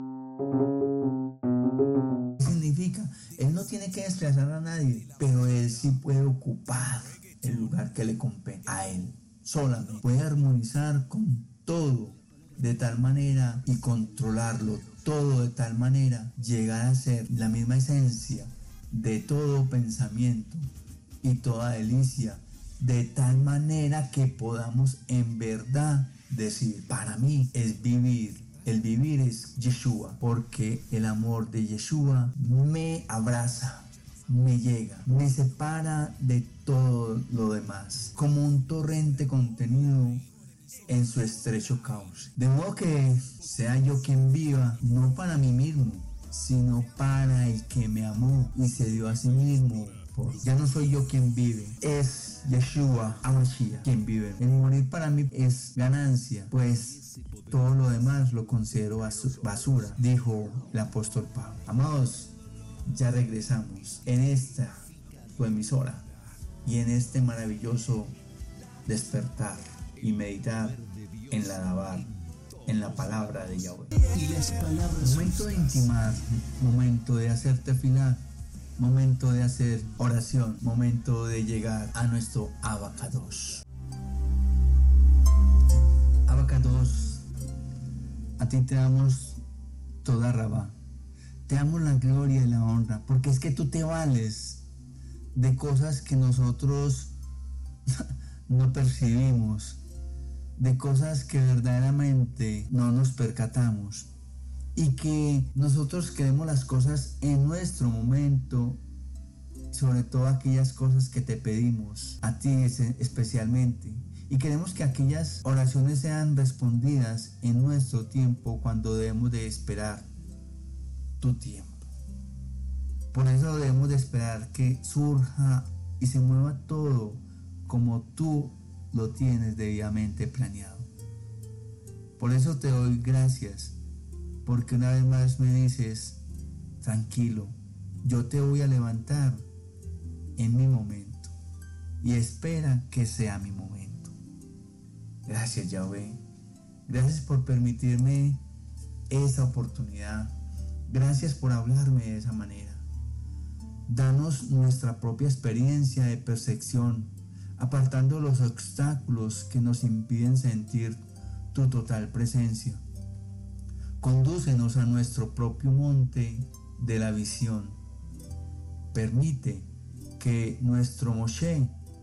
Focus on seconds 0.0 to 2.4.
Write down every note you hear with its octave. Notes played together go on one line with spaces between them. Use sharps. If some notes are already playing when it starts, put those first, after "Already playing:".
Already playing: C3
C#3
C3
C#3
C#3
C3
B2
C3
C#3
C3
B2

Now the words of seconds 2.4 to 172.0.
significa? Él no tiene que desplazar a nadie, pero él sí puede ocupar el lugar que le compete a él solamente. Puede armonizar con todo de tal manera y controlarlo todo de tal manera, llegar a ser la misma esencia de todo pensamiento y toda delicia, de tal manera que podamos en verdad decir, para mí es vivir el vivir es Yeshua, porque el amor de Yeshua me abraza, me llega, me separa de todo lo demás, como un torrente contenido en su estrecho cauce. De modo que sea yo quien viva, no para mí mismo, sino para el que me amó y se dio a sí mismo. ya no soy yo quien vive, es Yeshua Amashiach quien vive. El morir para mí es ganancia, pues todo lo demás lo considero basura, dijo el apóstol Pablo. Amados, ya regresamos en esta tu emisora y en este maravilloso despertar y meditar en la alabar, en la palabra de Yahweh. Momento de intimar, momento de hacerte final, momento de hacer oración, momento de llegar a nuestro. Abacados ti te damos toda raba. Te damos la gloria y la honra, porque es que tú te vales de cosas que nosotros no percibimos, de cosas que verdaderamente no nos percatamos y que nosotros queremos las cosas en nuestro momento, sobre todo aquellas cosas que te pedimos, a ti especialmente. Y queremos que aquellas oraciones sean respondidas en nuestro tiempo cuando debemos de esperar tu tiempo. Por eso debemos de esperar que surja y se mueva todo como tú lo tienes debidamente planeado. Por eso te doy gracias, porque una vez más me dices, tranquilo, yo te voy a levantar en mi momento y espera que sea mi momento. Gracias Yahweh, gracias por permitirme esa oportunidad, gracias por hablarme de esa manera. Danos nuestra propia experiencia de percepción apartando los obstáculos que nos impiden sentir tu total presencia. Condúcenos a nuestro propio monte de la visión. Permite que nuestro Moshe